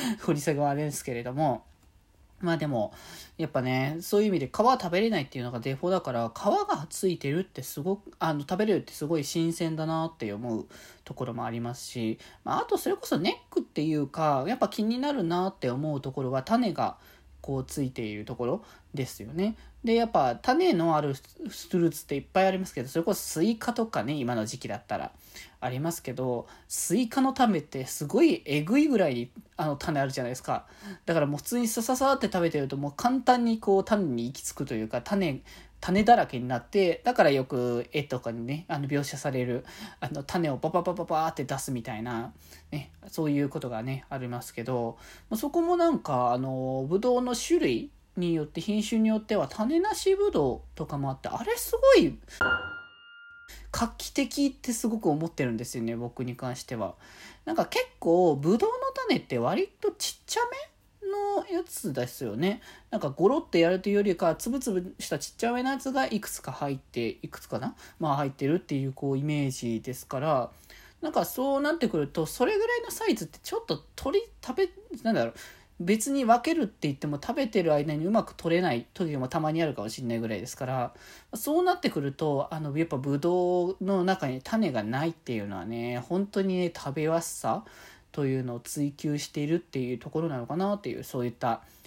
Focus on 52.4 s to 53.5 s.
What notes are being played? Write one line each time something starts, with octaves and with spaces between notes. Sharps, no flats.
F6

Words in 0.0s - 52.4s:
掘り下げはあれですけれども、まあでも、やっぱね、そういう意味で皮食べれないっていうのがデフォだから、皮がついてるってすごく、あの、食べれるってすごい新鮮だなって思うところもありますし、まああとそれこそネックっていうか、やっぱ気になるなって思うところは種が、こうついているところですよね。で、やっぱ種のあるフルーツっていっぱいありますけど、それこそスイカとかね、今の時期だったらありますけど、スイカの種ってすごいえぐいぐらいにあの種あるじゃないですか。だからもう普通にさささって食べてるともう簡単にこう種に行き着くというか、種、種だらけになって、だからよく絵とかにね、あの描写される、あの種をパパパパパって出すみたいな、ね、そういうことがね、ありますけど、そこもなんか、あの、ぶどうの種類によって、品種によっては種なしぶどうとかもあって、あれすごい